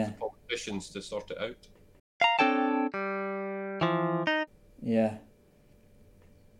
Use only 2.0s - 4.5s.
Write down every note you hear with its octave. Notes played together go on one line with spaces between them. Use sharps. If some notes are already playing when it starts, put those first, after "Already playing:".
F5 A#5
C4 D4 A4 C#5 G5 A5
G3
E3 F3
D#4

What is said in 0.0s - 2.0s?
leave the politicians to sort it out.